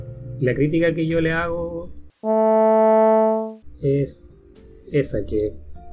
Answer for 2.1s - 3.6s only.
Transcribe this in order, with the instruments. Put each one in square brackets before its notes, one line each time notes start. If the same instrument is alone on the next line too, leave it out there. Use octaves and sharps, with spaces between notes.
[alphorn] A3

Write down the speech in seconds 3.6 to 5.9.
es esa, que